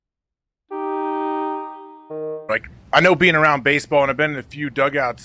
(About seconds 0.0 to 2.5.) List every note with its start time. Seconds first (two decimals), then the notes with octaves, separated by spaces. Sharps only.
0.71 D#4 G4
2.10 D#3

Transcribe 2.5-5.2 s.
Like, I know being around baseball, and I've been in a few dugouts.